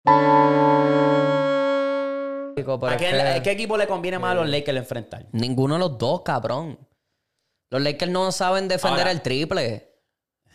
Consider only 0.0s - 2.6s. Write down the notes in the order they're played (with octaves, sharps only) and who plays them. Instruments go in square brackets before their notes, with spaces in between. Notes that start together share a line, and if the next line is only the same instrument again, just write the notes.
[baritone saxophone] D3 [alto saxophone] C#4 [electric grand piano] A5 B5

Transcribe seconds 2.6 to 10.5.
Chico, pero ¿A es que- qué equipo le conviene más a los Lakers enfrentar? Ninguno de los dos, cabrón. Los Lakers no saben defender Ahora- el triple.